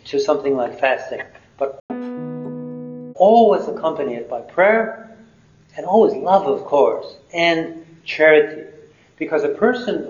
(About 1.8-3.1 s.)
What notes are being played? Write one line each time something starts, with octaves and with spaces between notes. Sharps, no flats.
B3
D#3
B3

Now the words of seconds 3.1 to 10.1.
always accompany it by prayer and always love, of course, and charity. Because a person